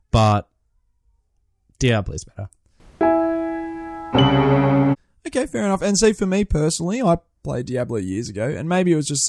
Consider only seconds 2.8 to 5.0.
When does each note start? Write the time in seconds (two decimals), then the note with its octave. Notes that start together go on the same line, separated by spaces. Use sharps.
3.01 E4 G#5
4.14 C2 C#3 F#7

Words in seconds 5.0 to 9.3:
Okay, fair enough. And see, for me personally, I played Diablo years ago, and maybe it was just